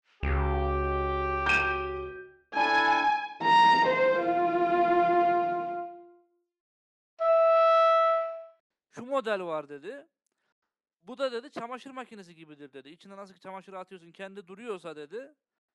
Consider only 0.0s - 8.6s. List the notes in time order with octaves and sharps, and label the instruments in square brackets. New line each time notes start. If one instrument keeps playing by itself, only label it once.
[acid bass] C#2 [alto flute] F#4 [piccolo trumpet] G4
[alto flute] F#4 [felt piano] G6 D#7
[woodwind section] D4 E4 A4 [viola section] G#5
[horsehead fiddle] A#5
C5
F4
[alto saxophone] E5